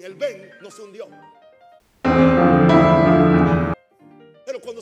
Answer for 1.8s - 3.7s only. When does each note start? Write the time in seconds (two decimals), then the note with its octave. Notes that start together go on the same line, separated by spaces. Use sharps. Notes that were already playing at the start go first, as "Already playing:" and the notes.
2.05 E2 C4
2.37 D3 F3
2.69 E2 E4
3.02 D3 F3
3.34 E2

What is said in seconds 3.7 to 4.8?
Pero cuando